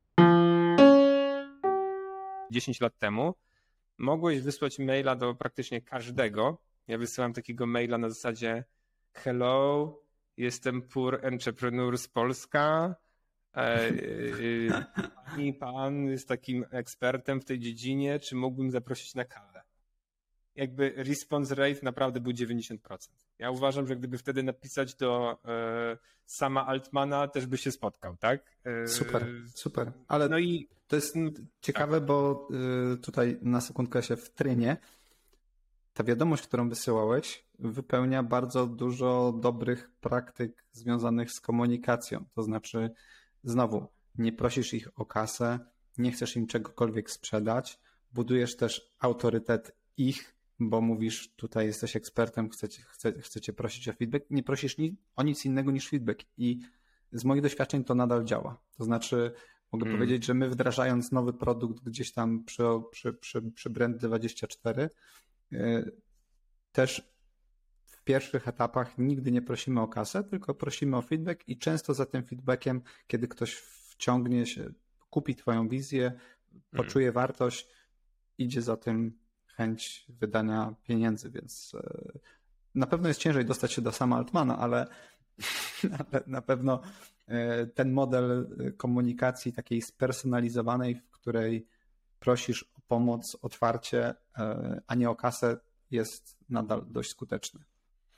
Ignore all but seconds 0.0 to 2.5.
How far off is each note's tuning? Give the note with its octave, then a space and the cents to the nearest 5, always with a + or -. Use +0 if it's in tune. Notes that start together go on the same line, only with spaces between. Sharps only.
F3 -35
C#4 +5
G4 -35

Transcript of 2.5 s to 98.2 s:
10 lat temu, mogłeś wysłać maila do praktycznie każdego. Ja wysyłam takiego maila na zasadzie hello, jestem Pur Entrepreneur z Polska, e, e, pani pan jest takim ekspertem w tej dziedzinie, czy mógłbym zaprosić na kawę? Jakby response rate naprawdę był 90%. Ja uważam, że gdyby wtedy napisać do e, sama Altmana, też by się spotkał, tak? E, super, super. Ale no i to jest ciekawe, tak. bo e, tutaj na sekundkę się wtrynie. Ta wiadomość, którą wysyłałeś, wypełnia bardzo dużo dobrych praktyk związanych z komunikacją. To znaczy, znowu, nie prosisz ich o kasę, nie chcesz im czegokolwiek sprzedać, budujesz też autorytet ich bo mówisz, tutaj jesteś ekspertem, chcecie, chce, chcecie prosić o feedback, nie prosisz ni, o nic innego niż feedback. I z moich doświadczeń to nadal działa. To znaczy, mogę mm. powiedzieć, że my wdrażając nowy produkt gdzieś tam przy, przy, przy, przy Brand24, yy, też w pierwszych etapach nigdy nie prosimy o kasę, tylko prosimy o feedback i często za tym feedbackiem, kiedy ktoś wciągnie się, kupi Twoją wizję, poczuje mm. wartość, idzie za tym chęć wydania pieniędzy, więc e, na pewno jest ciężej dostać się do sama Altmana, ale na pewno e, ten model komunikacji takiej spersonalizowanej, w której prosisz o pomoc otwarcie, e, a nie o kasę, jest nadal dość skuteczny.